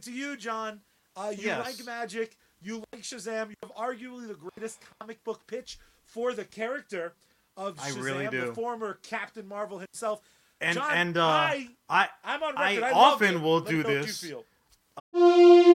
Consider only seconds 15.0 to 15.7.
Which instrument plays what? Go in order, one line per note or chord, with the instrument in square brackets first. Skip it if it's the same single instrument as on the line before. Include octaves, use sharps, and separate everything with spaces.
[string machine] F4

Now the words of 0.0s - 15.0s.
to you, Jon. Uh, you Yes. like magic. You like Shazam. You have arguably the greatest comic book pitch for the character of I Shazam, really the former Captain Marvel himself. And Jon, and uh, I, I I'm on record. I, loved often will Let do me know what this. Uh,